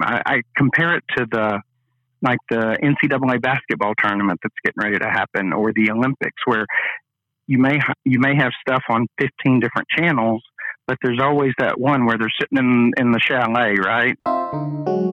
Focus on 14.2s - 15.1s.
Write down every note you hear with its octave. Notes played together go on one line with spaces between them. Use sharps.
C4 D#4 F4 C5 E5
D3 D#4
F#3 G#3 F#4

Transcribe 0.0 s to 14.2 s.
I, I compare it to the like the NCAA basketball tournament that's getting ready to happen, or the Olympics, where you may you may have stuff on 15 different channels but there's always that one where they're sitting in in the chalet right?